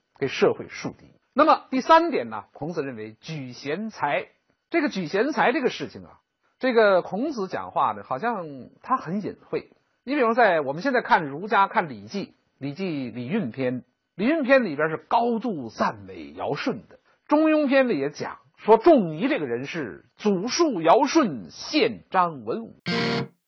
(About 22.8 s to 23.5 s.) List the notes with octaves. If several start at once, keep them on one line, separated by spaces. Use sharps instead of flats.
C#3 F3 G3 A#3